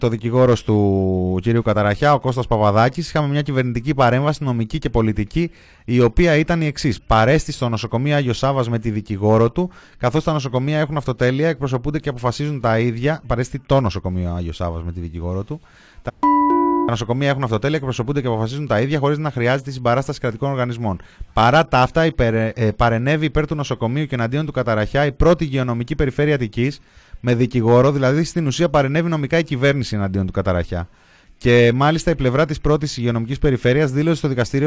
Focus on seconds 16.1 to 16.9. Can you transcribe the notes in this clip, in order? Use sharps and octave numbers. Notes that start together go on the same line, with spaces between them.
D4 B5
F4